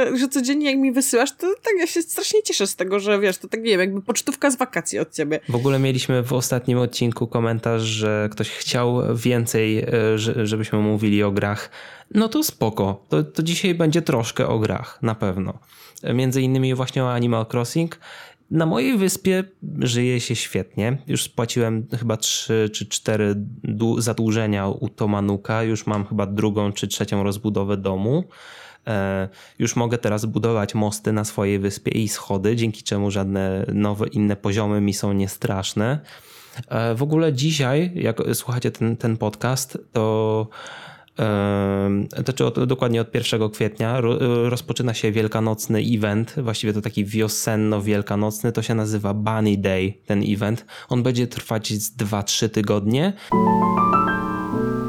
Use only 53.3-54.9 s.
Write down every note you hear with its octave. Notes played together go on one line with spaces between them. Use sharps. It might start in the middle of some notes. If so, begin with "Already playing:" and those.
A2 F#3 A3 B5
A5
C6
D6
E6
G6
B2 A3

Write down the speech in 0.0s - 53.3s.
że codziennie jak mi wysyłasz, to tak ja się strasznie cieszę z tego, że wiesz, to tak nie wiem, jakby pocztówka z wakacji od ciebie. W ogóle mieliśmy w ostatnim odcinku komentarz, że ktoś chciał więcej, żebyśmy mówili o grach no to spoko. To, to dzisiaj będzie troszkę o grach, na pewno. Między innymi właśnie o Animal Crossing. Na mojej wyspie żyje się świetnie. Już spłaciłem chyba trzy czy cztery zadłużenia u Tomanuka. Już mam chyba drugą czy trzecią rozbudowę domu. E, już mogę teraz budować mosty na swojej wyspie i schody, dzięki czemu żadne nowe inne poziomy mi są niestraszne. E, w ogóle dzisiaj, jak słuchacie ten, ten podcast, to znaczy od, dokładnie od 1 kwietnia rozpoczyna się wielkanocny event, właściwie to taki wiosenno-wielkanocny, to się nazywa Bunny Day, ten event. On będzie trwać z 2-3 tygodnie